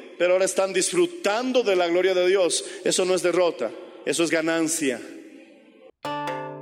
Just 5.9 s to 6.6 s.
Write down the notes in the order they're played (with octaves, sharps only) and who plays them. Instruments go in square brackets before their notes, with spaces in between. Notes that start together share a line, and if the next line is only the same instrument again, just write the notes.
[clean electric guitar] D3 [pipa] D4
[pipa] C3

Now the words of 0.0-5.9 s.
pero ahora están disfrutando de la gloria de Dios. Eso no es derrota, eso es ganancia.